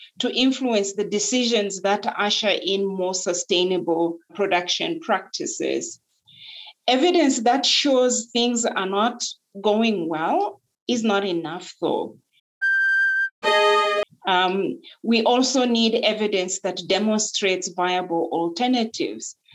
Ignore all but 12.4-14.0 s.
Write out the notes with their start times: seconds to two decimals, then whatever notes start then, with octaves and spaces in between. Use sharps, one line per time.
12.62 G6
13.44 G#4 D#5 A5